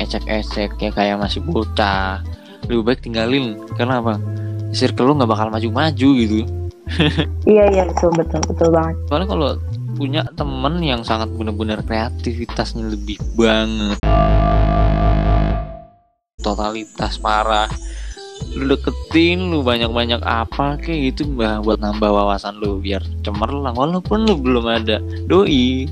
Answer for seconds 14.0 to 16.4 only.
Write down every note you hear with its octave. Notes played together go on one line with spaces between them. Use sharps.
G#1 E5 F5 D6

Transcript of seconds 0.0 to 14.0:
ecek-ecek ya kayak masih bocah lebih baik tinggalin karena apa circle lu nggak bakal maju-maju gitu Iya, iya betul, betul, betul banget. soalnya kalau punya temen yang sangat bener-bener kreativitasnya lebih banget